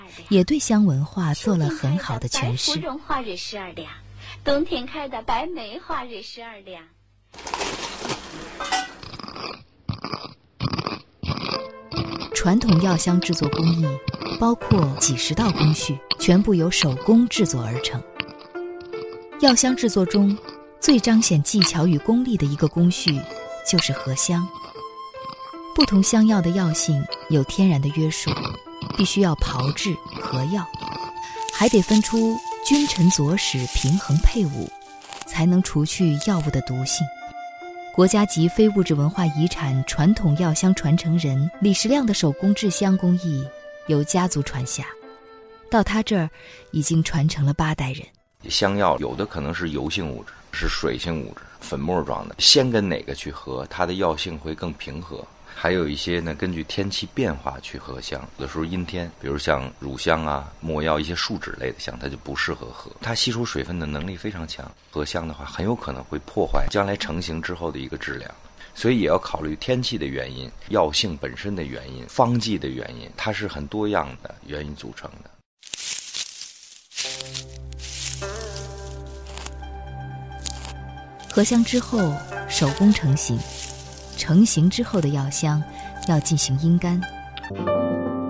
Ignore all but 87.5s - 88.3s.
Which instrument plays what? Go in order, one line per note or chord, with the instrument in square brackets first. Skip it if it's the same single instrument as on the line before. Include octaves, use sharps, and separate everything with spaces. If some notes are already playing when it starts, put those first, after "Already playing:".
Already playing: [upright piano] G2 D4
F3
D5
C4
F3
C4